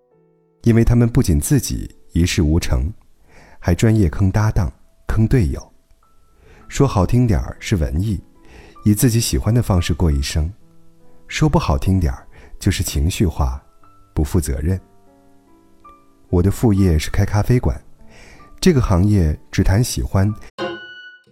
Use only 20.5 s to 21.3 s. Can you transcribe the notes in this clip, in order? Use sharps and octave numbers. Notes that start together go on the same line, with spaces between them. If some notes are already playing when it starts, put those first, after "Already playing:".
F4 G#4 C5 F#6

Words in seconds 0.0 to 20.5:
因为他们不仅自己一事无成，还专业坑搭档、坑队友。说好听点儿是文艺，以自己喜欢的方式过一生；说不好听点儿就是情绪化。不负责任。我的副业是开咖啡馆，这个行业只谈喜欢，